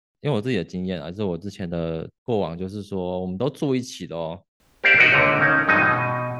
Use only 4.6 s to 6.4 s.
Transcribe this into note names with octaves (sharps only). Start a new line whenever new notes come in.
G4 A#4 C5 D5 E5 F5
D#4 F#4 A#4 B4 D#5
C#2 A#2 D3
C#4 D#4 A#4
G2 F3 F#3 G#3 D#4
B2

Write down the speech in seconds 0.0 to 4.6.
因为我自己的经验啊，就是我之前的过往，就是说我们都住一起的哦，